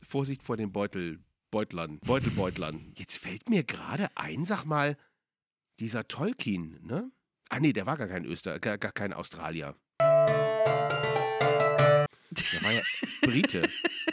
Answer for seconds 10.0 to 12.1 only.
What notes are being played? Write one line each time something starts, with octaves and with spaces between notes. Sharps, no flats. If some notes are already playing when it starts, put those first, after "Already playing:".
Already playing: D3 E5
A3
D3 F5
F5
A3
G5
D3 F5
E5
D3 D5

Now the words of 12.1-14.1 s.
Der war ja Brite.